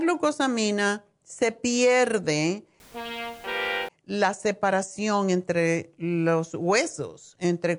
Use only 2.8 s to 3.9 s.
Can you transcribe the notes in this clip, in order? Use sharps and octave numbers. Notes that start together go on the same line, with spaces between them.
A#3
F3 G3 A#3 G4 A#4 B4